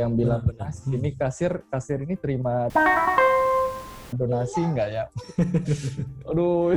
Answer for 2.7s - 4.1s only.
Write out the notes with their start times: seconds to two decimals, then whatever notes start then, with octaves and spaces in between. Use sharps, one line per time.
2.75 D#4
2.86 F#4
2.97 E4
3.07 F#4
3.18 C5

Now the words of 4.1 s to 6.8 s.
donasi nggak ya? Aduh